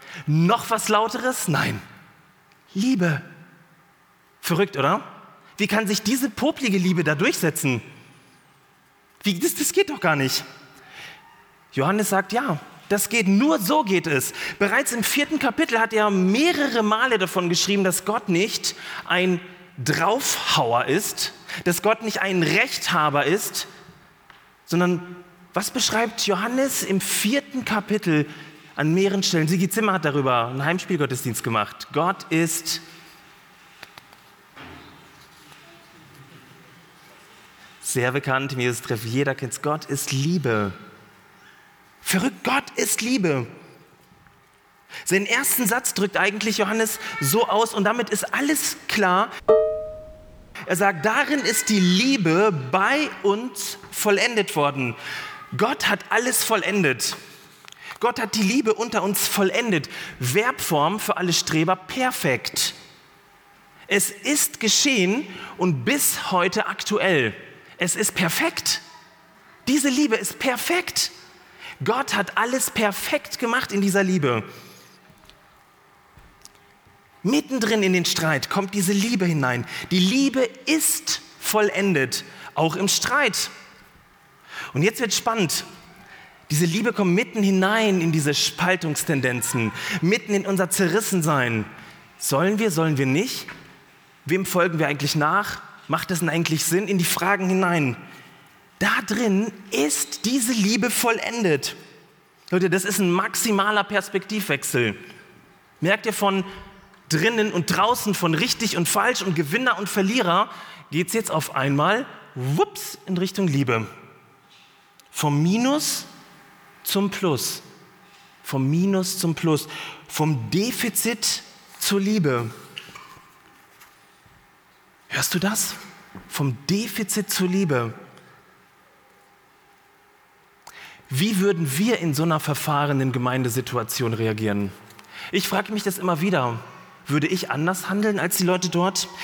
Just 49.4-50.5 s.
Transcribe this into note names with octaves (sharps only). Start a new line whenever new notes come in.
A4 D#5 D6